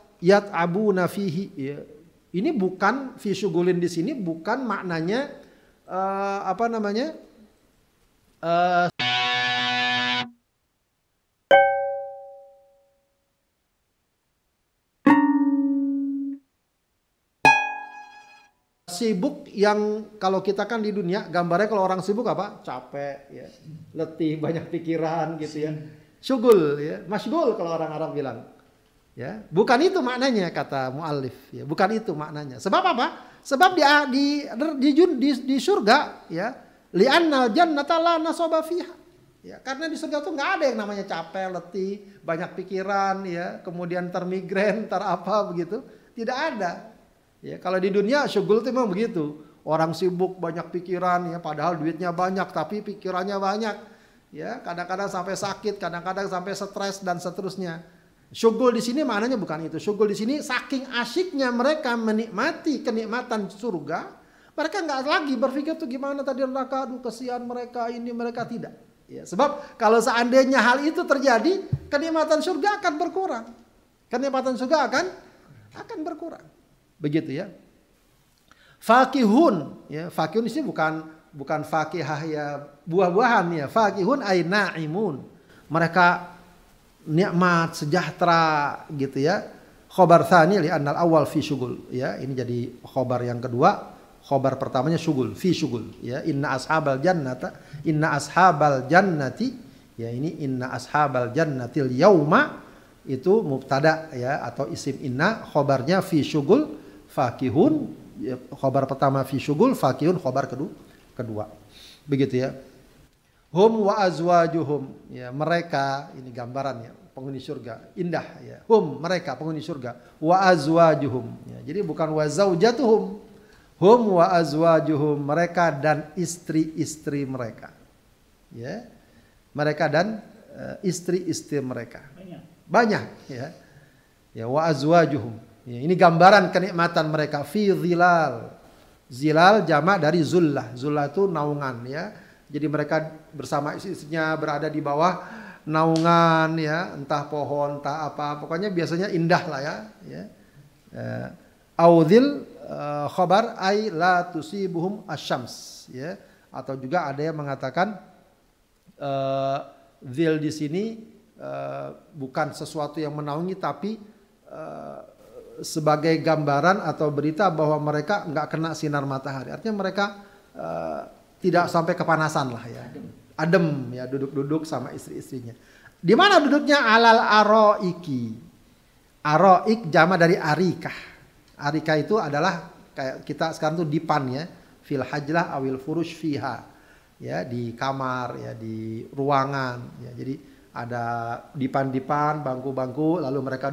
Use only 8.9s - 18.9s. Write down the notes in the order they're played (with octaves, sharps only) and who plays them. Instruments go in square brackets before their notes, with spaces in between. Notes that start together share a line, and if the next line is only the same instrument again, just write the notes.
[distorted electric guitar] B3 F#4
[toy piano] C#5 G5
[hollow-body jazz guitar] C#4 D4 A#5
[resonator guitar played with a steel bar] G#5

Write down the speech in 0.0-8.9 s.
yat'abuna fihi. Ya. ini bukan fi syugulin di sini bukan maknanya uh, apa namanya uh,